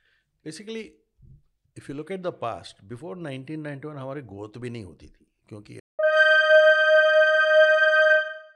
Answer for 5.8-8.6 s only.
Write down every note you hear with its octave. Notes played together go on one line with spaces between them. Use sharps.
D#5 G6